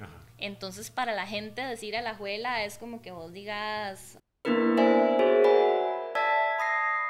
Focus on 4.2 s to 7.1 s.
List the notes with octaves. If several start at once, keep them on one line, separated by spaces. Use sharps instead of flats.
A#3 B3 D4 E4 A#4 B4
A#4 C5 D5 E5 G#5
F#4 G#4 C5 C#5 E5
A#4 D5 E5 F#5 G#5 B5
D5 E5 A5 E6 G#6 B6
B5 D#6 A#6 C7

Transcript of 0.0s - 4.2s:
Entonces, para la gente decir a la abuela es como que vos digas,